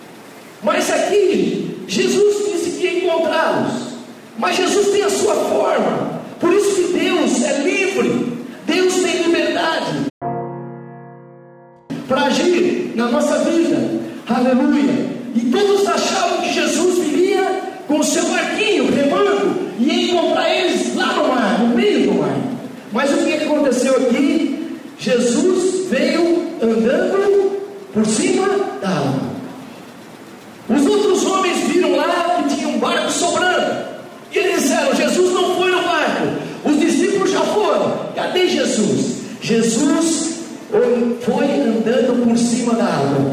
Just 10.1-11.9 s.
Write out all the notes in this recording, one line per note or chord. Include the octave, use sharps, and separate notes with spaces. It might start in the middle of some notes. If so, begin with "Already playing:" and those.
C#3 F3 A#3 F4